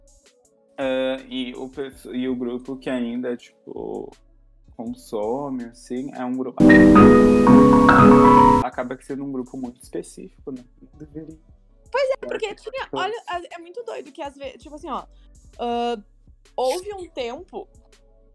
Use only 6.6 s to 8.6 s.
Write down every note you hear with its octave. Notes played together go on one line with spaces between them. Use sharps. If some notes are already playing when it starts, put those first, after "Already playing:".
Already playing: D#3 G3 B3
A#6
A#2 G#3 B3 D#6
C#3 G#3 B3 C#6
C#6
E6
C#3 G#3 B3 D#6
C#6
B5
A#5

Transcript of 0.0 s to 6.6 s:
Uh, e, o, e o grupo que ainda, tipo, consome, assim, é um grupo.